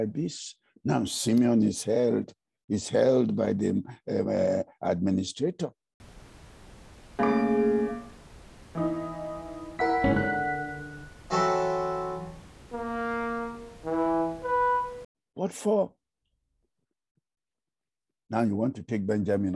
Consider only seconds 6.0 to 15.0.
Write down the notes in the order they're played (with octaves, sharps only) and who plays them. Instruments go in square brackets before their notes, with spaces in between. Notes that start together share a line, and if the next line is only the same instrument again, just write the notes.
[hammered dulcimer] C#3 D6 [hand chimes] A3 A#3 G#4
[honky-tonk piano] E3 D#4
[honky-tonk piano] E4 [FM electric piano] A#4 F#5 B6
[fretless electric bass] F#1 G#2 C#4
[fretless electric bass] D3 [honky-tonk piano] F#6
[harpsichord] E3 F#3 C4 A4 C#5 E5
[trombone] A#3
E3
B4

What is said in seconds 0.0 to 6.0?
this. Now Simeon is held, is held by the uh, uh, administrator.